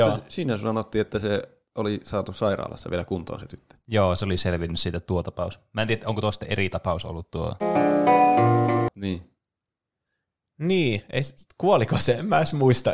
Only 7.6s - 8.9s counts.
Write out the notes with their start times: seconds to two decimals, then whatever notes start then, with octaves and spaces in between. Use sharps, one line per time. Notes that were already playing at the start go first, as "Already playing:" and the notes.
Already playing: F3 G#3
7.75 D3
8.07 B3
8.37 A#2
8.68 A#2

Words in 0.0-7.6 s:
Joo. Mutta siinä sanottiin, että se oli saatu sairaalassa vielä kuntoon se tyttö. Joo, se oli selvinnyt siitä tuo tapaus. Mä en tiedä, onko tuosta eri tapaus ollut tuo.